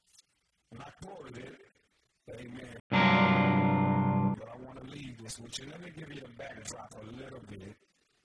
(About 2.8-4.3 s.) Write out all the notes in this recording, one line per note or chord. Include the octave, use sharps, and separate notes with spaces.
C2 G2 F#3 D4 F4 A#4